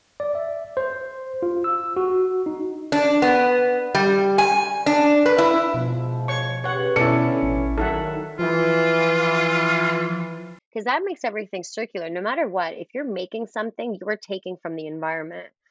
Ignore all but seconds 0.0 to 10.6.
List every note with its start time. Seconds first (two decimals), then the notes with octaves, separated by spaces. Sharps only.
0.20 D5
0.35 E5
0.77 C5
1.43 F4
1.64 E6
1.97 F#4
2.46 D#4
2.92 D4
3.22 B3
3.95 G3
4.38 G#5
4.86 D4
5.26 B4
5.38 E4
5.74 G#2 B2 F3
6.28 C#5 C#6
6.64 C#3 G4 B4 C#5 F#5
6.96 B2 D3 B3 C#4 E4 A4 D5 C#7
7.43 A1
7.78 D#3 F#3 D#4 A4 E5 F#5
8.39 E3 F3 F4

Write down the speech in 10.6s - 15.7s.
Because that makes everything circular. No matter what, if you're making something, you're taking from the environment.